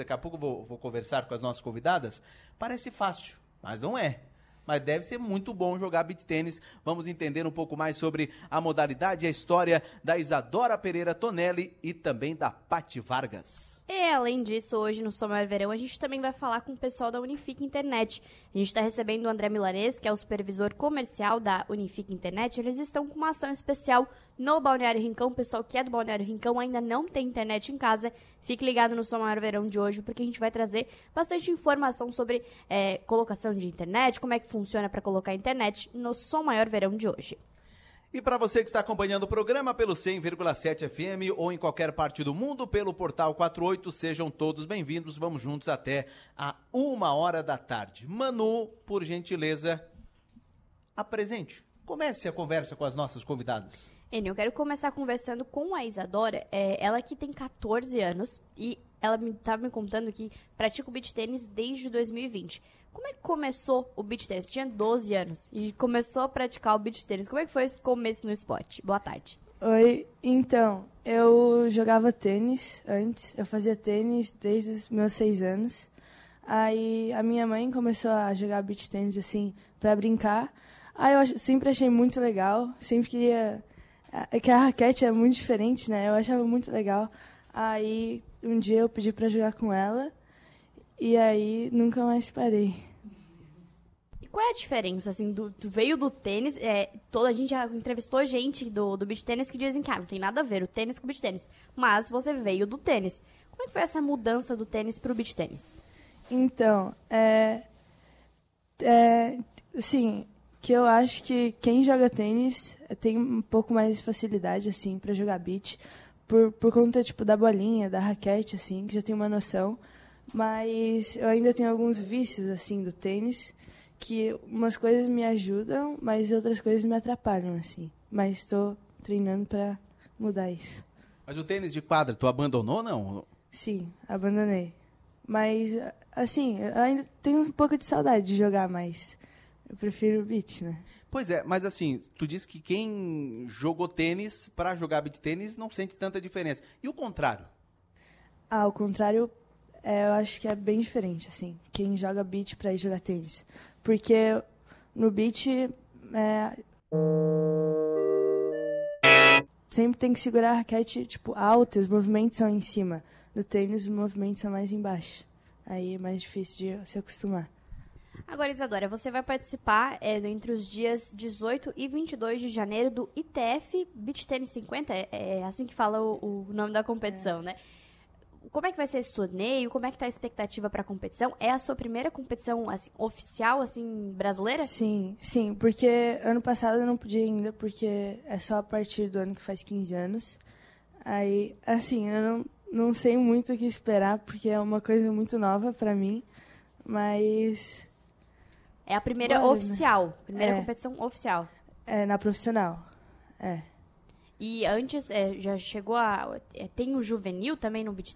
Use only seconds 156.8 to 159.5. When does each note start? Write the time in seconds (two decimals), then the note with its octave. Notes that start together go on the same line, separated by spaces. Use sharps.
156.93 D#3 E3
157.95 G4
158.52 D5
159.04 C2 C#3 E5 F#6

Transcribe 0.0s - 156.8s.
daqui a pouco eu vou, vou conversar com as nossas convidadas, parece fácil, mas não é mas deve ser muito bom jogar beat tênis. Vamos entender um pouco mais sobre a modalidade e a história da Isadora Pereira Tonelli e também da Pati Vargas. E além disso, hoje no Somar Verão, a gente também vai falar com o pessoal da Unifique Internet. A gente está recebendo o André Milanês, que é o supervisor comercial da Unifique Internet. Eles estão com uma ação especial no Balneário Rincão. O pessoal que é do Balneário Rincão ainda não tem internet em casa. Fique ligado no Somar Verão de hoje, porque a gente vai trazer bastante informação sobre é, colocação de internet, como é que funciona para colocar internet no Som Maior Verão de hoje. E para você que está acompanhando o programa pelo 100,7 FM ou em qualquer parte do mundo pelo portal 48, sejam todos bem-vindos. Vamos juntos até a uma hora da tarde. Manu, por gentileza, apresente. Comece a conversa com as nossas convidadas. Enio, eu quero começar conversando com a Isadora. É, ela que tem 14 anos e ela estava me, me contando que pratica o beach tênis desde 2020. Como é que começou o beach tênis? Tinha 12 anos e começou a praticar o beach tênis. Como é que foi esse começo no esporte? Boa tarde. Oi, então, eu jogava tênis antes, eu fazia tênis desde os meus seis anos. Aí a minha mãe começou a jogar beach tênis assim para brincar. Aí eu sempre achei muito legal, sempre queria é que a raquete é muito diferente, né? Eu achava muito legal. Aí um dia eu pedi para jogar com ela e aí nunca mais parei. E qual é a diferença, assim, do, do veio do tênis, é, toda a gente já entrevistou gente do, do beach tênis que dizem que ah, não tem nada a ver o tênis com o beach tênis, mas você veio do tênis. Como é que foi essa mudança do tênis para o beach tênis? Então, é, é, sim, que eu acho que quem joga tênis tem um pouco mais de facilidade, assim, para jogar beach, por, por conta, tipo, da bolinha, da raquete, assim, que já tem uma noção. Mas eu ainda tenho alguns vícios, assim, do tênis, que umas coisas me ajudam, mas outras coisas me atrapalham, assim. Mas estou treinando para mudar isso. Mas o tênis de quadra, tu abandonou, não? Sim, abandonei. Mas, assim, eu ainda tenho um pouco de saudade de jogar, mas eu prefiro o beat, né? Pois é, mas assim, tu disse que quem jogou tênis para jogar beat tênis não sente tanta diferença. E o contrário? Ah, o contrário, é, eu acho que é bem diferente, assim. Quem joga beat para ir jogar tênis. Porque no beat é,